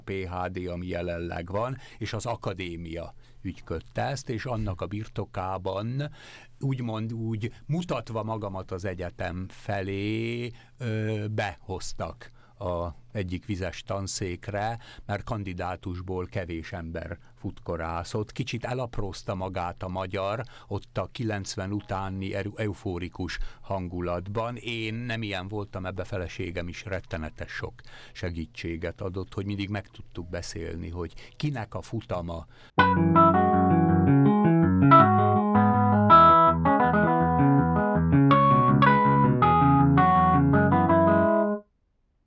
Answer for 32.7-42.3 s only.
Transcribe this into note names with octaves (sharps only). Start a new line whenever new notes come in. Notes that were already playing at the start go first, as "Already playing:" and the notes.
F#2 B4
E3
F#2 E4
G#3 F#4
F#2
E3
F#2
C#3
G#3
E3
F#2
C#3
E4
G#2 F#4
G#3
G#3
G#2 B3
G#2
G#3
E2 E4
E3
E2
G#3 C#4
E2 B3
G#3
E3 B3
E2
C#3
E2
G#3
E2
C#3
C#2 C#5
B2
C#2
C#5
G#3 B4
C#2
B2
E2 G#4
C#3
E2
F#3 F#4
E2
C#3
F#2 G#3
E3 B3
F#2 E4
G#3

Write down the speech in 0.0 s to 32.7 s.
PHD, ami jelenleg van, és az akadémia ügyködte ezt, és annak a birtokában úgymond úgy mutatva magamat az egyetem felé ö, behoztak a egyik vizes tanszékre, mert kandidátusból kevés ember futkorászott. Kicsit elaprózta magát a magyar, ott a 90 utáni eufórikus hangulatban. Én nem ilyen voltam, ebbe feleségem is rettenetes sok segítséget adott, hogy mindig meg tudtuk beszélni, hogy kinek a futama